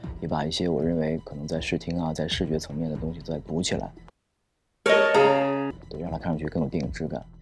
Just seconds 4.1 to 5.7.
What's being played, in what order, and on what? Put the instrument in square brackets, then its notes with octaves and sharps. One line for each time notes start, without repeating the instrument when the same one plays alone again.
[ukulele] A#4 D#5 [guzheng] C#5 A5
[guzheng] C#3 [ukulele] G#4 A#5